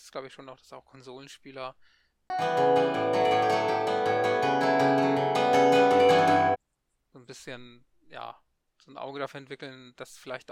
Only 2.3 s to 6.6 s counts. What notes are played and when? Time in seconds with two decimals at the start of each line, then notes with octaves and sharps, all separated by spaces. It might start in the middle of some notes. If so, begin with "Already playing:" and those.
Already playing: F#4
2.39 E3 G3 B3
2.57 C#3
2.76 E3 G3 B3
2.94 A2 D5
3.13 F#3 A3
3.25 D5
3.31 A2 C#5
3.42 G4
3.50 F#3 A3 A4
3.68 A2 G4
3.87 G3 B3
4.06 A2 C#5
4.24 G3 B3 C#5
4.42 C#3 B4
4.61 F#3 A3 E4
4.79 C#3 G4
4.98 F#3 A3
5.16 C#3
5.35 G3 B3
5.53 C#3 A4
5.72 G3 B3 B4
5.91 G2 A4
6.00 D5
6.09 E3 G3 B3 C#5
6.18 A4
6.27 G2 E4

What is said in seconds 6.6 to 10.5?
so ein bisschen, ja, so ein Auge dafür entwickeln, dass vielleicht